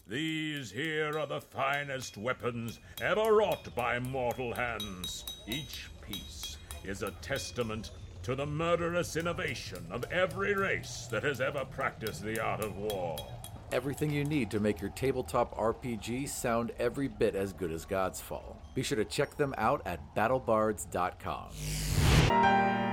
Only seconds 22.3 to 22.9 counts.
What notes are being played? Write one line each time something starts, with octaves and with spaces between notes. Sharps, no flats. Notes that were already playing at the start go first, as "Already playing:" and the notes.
Already playing: A#2 G3 A#3 E5 A#5
G5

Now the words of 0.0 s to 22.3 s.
These here are the finest weapons ever wrought by mortal hands. Each piece is a testament to the murderous innovation of every race that has ever practiced the art of war. Everything you need to make your tabletop RPG sound every bit as good as Godsfall. Be sure to check them out at battlebards.com.